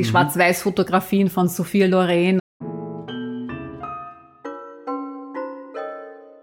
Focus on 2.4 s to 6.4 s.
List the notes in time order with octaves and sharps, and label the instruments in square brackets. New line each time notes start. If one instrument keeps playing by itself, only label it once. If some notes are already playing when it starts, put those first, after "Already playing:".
[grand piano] A#2 E3 G#3 A3
B2 A4 G6 F#7 G7
F1 C#2 E4 D6 A6 E7
F5 D#6
[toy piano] D4 F4 A#4 C#5 D6
C#4 B4 G5 C6
D#4 F4 F#4 C5 A#5
A4 A#4 C#5 D#5 G5 D#6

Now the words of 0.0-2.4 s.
Schwarz-Weiß-Fotografien von Sophia Loren